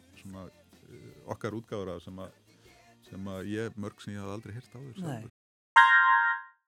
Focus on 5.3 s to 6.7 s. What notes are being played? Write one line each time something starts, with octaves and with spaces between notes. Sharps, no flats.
A#5 C6 F6 G6 G#6 A#6